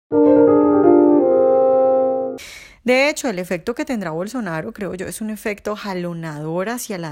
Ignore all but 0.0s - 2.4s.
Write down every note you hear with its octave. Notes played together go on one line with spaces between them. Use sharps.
D4 A#4
C5
A#4
D4 G#4
G#4
G4
D4 F4
G4
C4
G#4